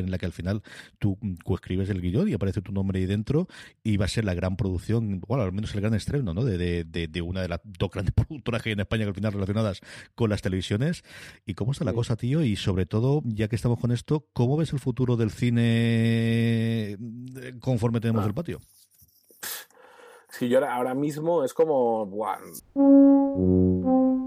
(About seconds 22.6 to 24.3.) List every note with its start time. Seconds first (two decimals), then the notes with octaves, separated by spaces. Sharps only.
22.76 C#4
23.36 F#2
23.83 C4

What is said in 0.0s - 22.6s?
en la que al final tú escribes el guion y aparece tu nombre ahí dentro y va a ser la gran producción, bueno, al menos el gran estreno, ¿no? De, de, de, de una de las dos grandes productoras que hay en España que al final relacionadas con las televisiones. ¿Y cómo está la sí. cosa, tío? Y sobre todo, ya que estamos con esto, ¿cómo ves el futuro del cine conforme tenemos ah. el patio? Si yo ahora mismo es como, buah,